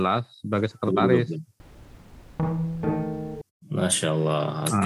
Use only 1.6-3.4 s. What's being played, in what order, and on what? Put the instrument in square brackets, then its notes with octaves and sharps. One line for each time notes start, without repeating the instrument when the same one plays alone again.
[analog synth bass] E3
[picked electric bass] D#3 A3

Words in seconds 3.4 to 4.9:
Masya Allah. Okay.